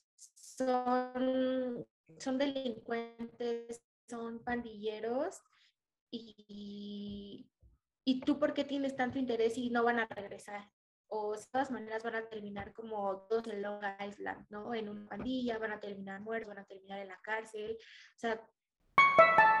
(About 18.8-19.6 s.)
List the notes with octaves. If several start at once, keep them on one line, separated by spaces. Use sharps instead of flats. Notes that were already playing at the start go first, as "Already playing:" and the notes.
C#6
E5
A5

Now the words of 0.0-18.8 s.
son, son delincuentes, son pandilleros y, y tú por qué tienes tanto interés y no van a regresar. O de todas maneras van a terminar como todos en Long Island, ¿no? En una pandilla, van a terminar muertos, van a terminar en la cárcel. O sea,